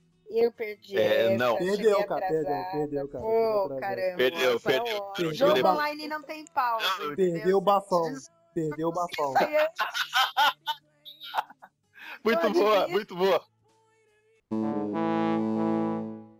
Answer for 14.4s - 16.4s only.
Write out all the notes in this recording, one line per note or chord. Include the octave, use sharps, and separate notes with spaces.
A2
D3
G#2
A2 E3
E3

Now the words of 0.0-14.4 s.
Eu perdi É, essa. não. Perdeu, cara, perdeu, perdeu, cara, Pô, atrasado. caramba. Perdeu, Nossa, perdeu. Perdeu Jogo ba- online não tem pausa. Perdeu o bafão. Perdeu o bafão. É- muito boa, muito boa.